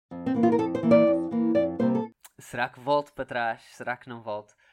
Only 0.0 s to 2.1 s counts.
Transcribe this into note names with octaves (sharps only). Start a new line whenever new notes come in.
F2
C4
E3 A#3
F4
A#4
F2 A4
C5
E3 A#3
D5
F2
E3 A#3
F2 D5
C3 G3 A#3 C5
A4